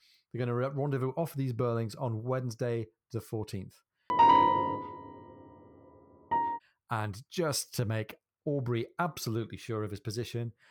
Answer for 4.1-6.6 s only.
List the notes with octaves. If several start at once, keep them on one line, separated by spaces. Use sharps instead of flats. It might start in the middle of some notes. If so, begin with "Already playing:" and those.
Already playing: B5
A#5
B5
A#5